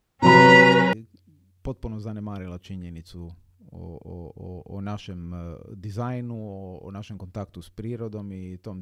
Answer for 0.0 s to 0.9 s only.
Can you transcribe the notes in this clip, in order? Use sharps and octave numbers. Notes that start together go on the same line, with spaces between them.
C3 F#3 C#4 B4 A#5 B5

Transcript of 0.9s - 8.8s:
potpuno zanemarila činjenicu o, o, o, o našem e, dizajnu, o, o našem kontaktu s prirodom i tom